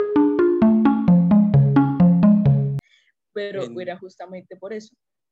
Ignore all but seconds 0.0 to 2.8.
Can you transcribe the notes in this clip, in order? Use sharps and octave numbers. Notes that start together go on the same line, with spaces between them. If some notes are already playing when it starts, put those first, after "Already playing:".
Already playing: G#4
D4
F4
A3
C#4
F3
G#3
C#3
C#4
F3
G#3
C#3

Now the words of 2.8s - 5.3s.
Pero era justamente por eso,